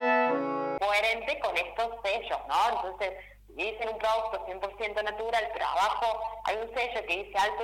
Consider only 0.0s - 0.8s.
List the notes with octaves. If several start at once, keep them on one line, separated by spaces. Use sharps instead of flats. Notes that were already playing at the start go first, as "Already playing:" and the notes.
Already playing: B3 E5 A5
C#3 E3 C#4